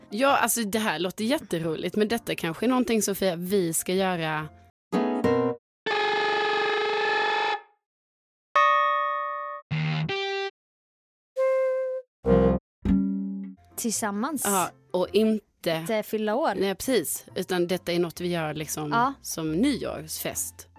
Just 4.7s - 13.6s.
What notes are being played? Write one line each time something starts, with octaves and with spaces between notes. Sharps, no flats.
A3 B3 C#4 D#4 G#4
B2 C4 A#4 C5
G#4 A4
D5 C#6 D#6 A#6
D#2
G4
C5
C2 F3 A#4
G3 C#4